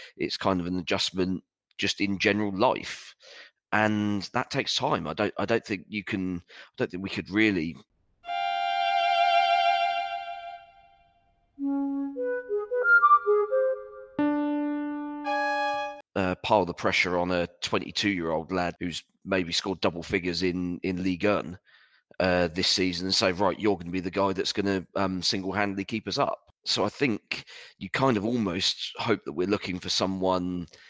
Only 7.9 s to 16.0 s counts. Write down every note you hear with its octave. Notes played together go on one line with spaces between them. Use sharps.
F5 G5
C#4
B4
G#4
B4
F6
D6
G#4
C5
D4
D5 G#5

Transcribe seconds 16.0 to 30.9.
uh, pile the pressure on a 22 year old lad who's maybe scored double figures in in Ligue 1 uh, this season and say, right, you're going to be the guy that's going to um, single handedly keep us up. So I think you kind of almost hope that we're looking for someone